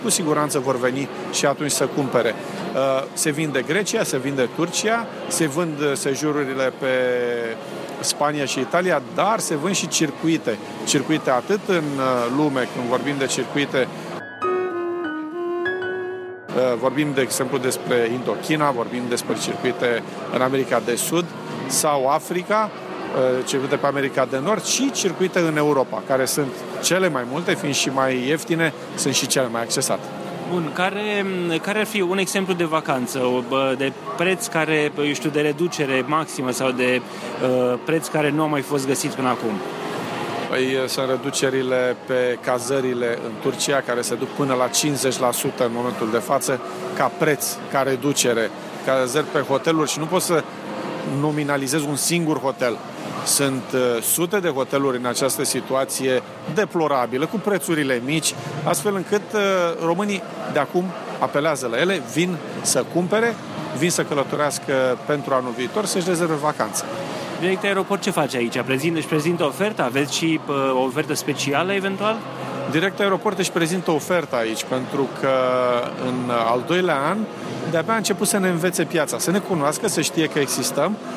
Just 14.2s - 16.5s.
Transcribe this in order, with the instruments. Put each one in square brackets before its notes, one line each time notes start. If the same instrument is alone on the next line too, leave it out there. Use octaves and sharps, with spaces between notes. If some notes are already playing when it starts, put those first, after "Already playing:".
Already playing: [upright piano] F#6 G#6
[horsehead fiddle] F#4 [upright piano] D#6
[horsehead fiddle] F4
[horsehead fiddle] D#4 [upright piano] F#6
[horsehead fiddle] F4
[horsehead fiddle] F#4 [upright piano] G#6
[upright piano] F#6